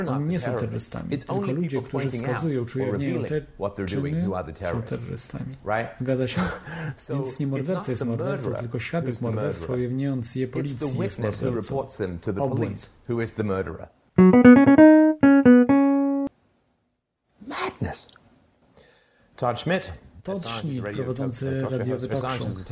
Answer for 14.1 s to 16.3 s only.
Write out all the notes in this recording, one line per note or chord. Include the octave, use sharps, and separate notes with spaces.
F#3
B3
B3
C#4
C#4
D#4
C#4
B3
C#4